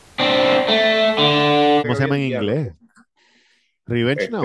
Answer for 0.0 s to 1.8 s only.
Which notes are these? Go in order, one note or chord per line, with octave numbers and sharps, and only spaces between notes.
C4 D4
A3
D3